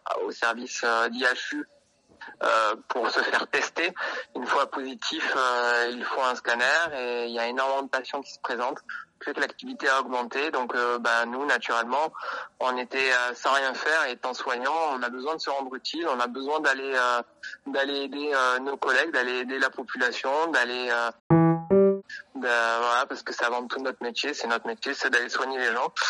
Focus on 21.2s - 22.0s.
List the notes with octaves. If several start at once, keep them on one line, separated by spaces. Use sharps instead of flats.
E3
G3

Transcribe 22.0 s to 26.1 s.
voilà, parce que c'est avant tout notre métier. C'est notre métier, c'est d'aller soigner les gens.